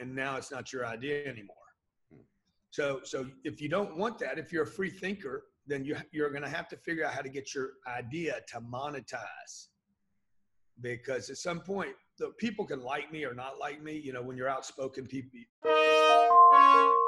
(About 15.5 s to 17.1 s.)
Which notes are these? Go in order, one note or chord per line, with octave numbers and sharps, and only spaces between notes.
D#4 A#4 D#5
A#4
F5
C6
C#4 C#5 C#6
A#4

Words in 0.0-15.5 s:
and now it's not your idea anymore. So so if you don't want that, if you're a free thinker, then you you're going to have to figure out how to get your idea to monetize. Because at some point, the people can like me or not like me. You know, when you're outspoken, people